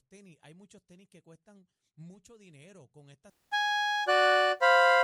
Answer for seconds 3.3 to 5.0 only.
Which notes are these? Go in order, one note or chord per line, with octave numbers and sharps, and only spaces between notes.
G#5
F#4 D5 F#6
C5 F5 B5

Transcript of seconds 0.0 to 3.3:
tenis, hay muchos tenis que cuestan mucho dinero con esta